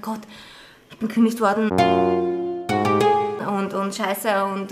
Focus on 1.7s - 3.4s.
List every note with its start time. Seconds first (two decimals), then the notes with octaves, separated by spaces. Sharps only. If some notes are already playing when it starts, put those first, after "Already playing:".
Already playing: F#2
1.78 F4
2.69 G#2 F#4
2.85 G4
3.01 G#4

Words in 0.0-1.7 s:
Gott, ich bin kündigt worden